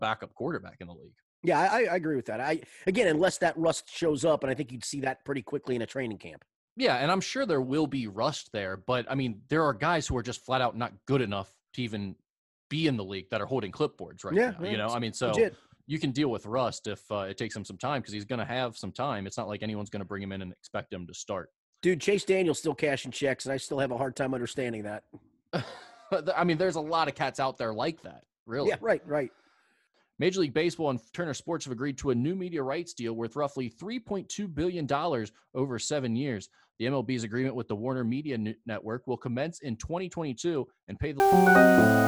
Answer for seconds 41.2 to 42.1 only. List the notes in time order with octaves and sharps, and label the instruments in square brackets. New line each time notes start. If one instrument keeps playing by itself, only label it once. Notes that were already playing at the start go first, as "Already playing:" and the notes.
Already playing: [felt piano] G4 [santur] G5
[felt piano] F#3
[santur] F#5
[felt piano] C4 [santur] D#5
[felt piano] A2